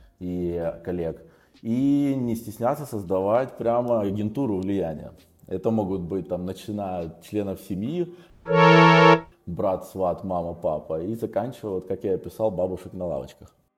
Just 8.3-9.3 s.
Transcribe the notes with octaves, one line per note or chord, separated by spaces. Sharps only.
E3 A4 A#4 C#5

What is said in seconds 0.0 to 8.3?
и коллег и не стесняться создавать прямо агентуру влияния. Это могут быть там, начиная от членов семьи,